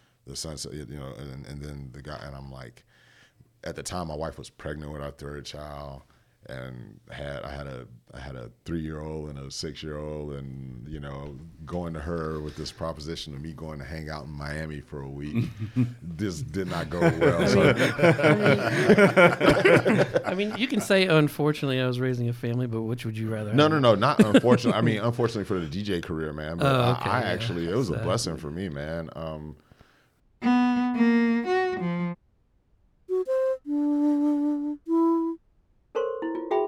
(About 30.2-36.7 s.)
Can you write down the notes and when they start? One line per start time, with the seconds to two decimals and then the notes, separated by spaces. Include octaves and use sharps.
30.43 B3
30.95 A#3
31.47 F#4
31.80 F3
33.09 F#4
33.27 C5
33.66 D4
34.88 E4
35.95 A4 A#4 C5 C#5 C6 C#6
36.22 E4
36.35 F4
36.51 F#4 G#4 E5 G5 B5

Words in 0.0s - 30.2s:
the sunset." You know, and and then the guy, and I'm like, at the time, my wife was pregnant with our third child, and had I had a I had a three year old and a six year old, and you know, going to her with this proposition of me going to hang out in Miami for a week, this did not go well. So I mean, you can say unfortunately I was raising a family, but which would you rather? No, have? no, no, not unfortunately. I mean, unfortunately for the DJ career, man. But Oh, I- okay, I, yeah. actually, it was a blessing for me, man. Um,